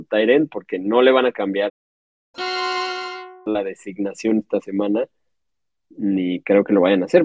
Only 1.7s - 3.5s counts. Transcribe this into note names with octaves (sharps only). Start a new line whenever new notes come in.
F#4 C6 F6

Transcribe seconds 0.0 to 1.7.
Tyrend porque no le van a cambiar